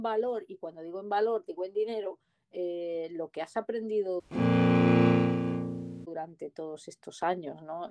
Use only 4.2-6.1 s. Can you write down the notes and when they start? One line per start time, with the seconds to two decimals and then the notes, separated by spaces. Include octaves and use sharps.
4.33 F2 A#2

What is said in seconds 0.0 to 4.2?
valor, y cuando digo en valor, digo en dinero, eh, lo que has aprendido